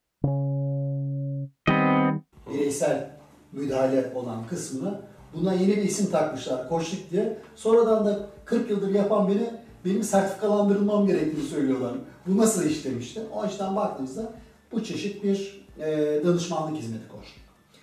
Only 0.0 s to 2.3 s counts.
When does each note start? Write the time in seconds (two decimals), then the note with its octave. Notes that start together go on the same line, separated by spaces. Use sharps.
0.23 C#3 C#4
1.67 D#3 G3 B3 C4 D#5